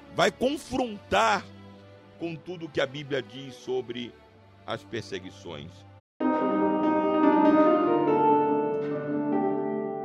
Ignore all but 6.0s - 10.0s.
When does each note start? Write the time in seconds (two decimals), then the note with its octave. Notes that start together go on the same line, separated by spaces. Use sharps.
6.20 C4 D#4
6.41 G3
6.51 D#4
6.62 G4
6.82 D#4 G4
7.03 G4
7.14 D#4
7.23 G3 D4
7.32 D#4
7.45 D4 D#4
7.66 D4 F4
7.86 D3 A#4
8.07 A3 A4
8.28 D4
8.48 D4
8.70 D3
8.91 D4
9.11 A3
9.32 A3 G4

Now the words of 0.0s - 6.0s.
vai confrontar com tudo que a Bíblia diz sobre as perseguições.